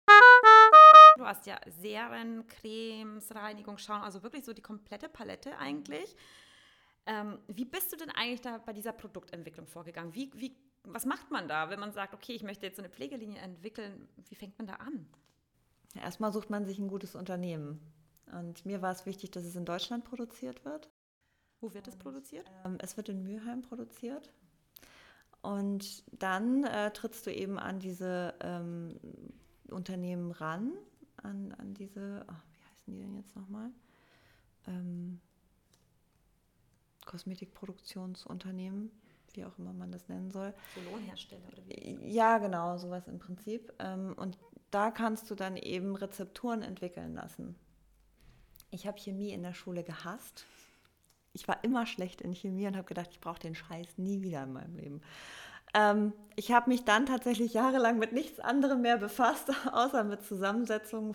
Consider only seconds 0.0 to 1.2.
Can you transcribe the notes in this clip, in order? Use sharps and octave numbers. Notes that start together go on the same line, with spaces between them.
G#4
B4
A4
D#5
D#5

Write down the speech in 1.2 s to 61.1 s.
Du hast ja Serien, Cremes, Reinigungsschauen, also wirklich so die komplette Palette eigentlich. Ähm, wie bist du denn eigentlich da bei dieser Produktentwicklung vorgegangen? Wie, wie, was macht man da, wenn man sagt, okay, ich möchte jetzt so eine Pflegelinie entwickeln? Wie fängt man da an? Erstmal sucht man sich ein gutes Unternehmen. Und mir war es wichtig, dass es in Deutschland produziert wird. Wo wird es produziert? Ähm, es wird in Mülheim produziert. Und dann äh, trittst du eben an diese ähm, Unternehmen ran, an, an diese, oh, wie heißen die denn jetzt nochmal? Ähm, Kosmetikproduktionsunternehmen, wie auch immer man das nennen soll. So Lohnhersteller oder wie? Ja, genau, sowas im Prinzip. Ähm, und da kannst du dann eben Rezepturen entwickeln lassen. Ich habe Chemie in der Schule gehasst ich war immer schlecht in Chemie und habe gedacht, ich brauche den Scheiß nie wieder in meinem Leben. Ähm, ich habe mich dann tatsächlich jahrelang mit nichts anderem mehr befasst, außer mit Zusammensetzungen